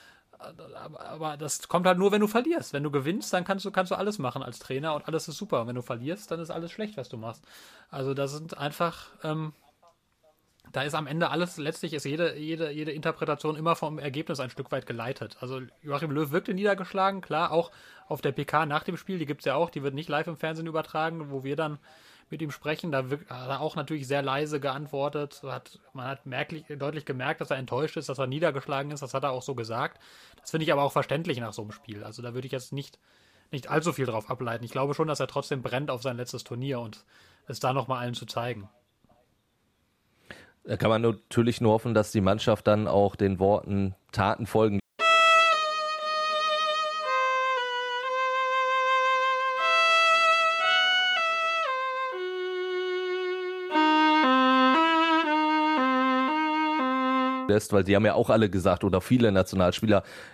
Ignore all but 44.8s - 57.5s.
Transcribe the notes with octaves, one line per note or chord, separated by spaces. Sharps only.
E5
D#5
D#5
C5
B4
C5
E5
F#5
E5
C5
F#4
D#4
C4
E4
D#4
C4
D#4
C4